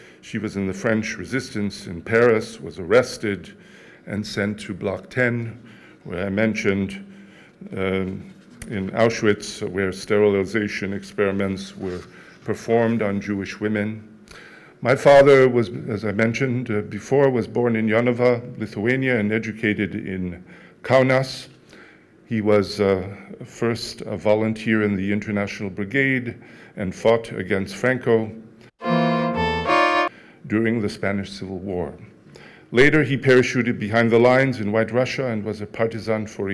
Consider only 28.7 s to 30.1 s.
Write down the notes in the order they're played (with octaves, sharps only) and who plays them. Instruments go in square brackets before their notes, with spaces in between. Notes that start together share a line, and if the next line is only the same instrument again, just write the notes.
[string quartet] E3 A#3 F4 C5
E2 A4
D#4 F4 C#5 D5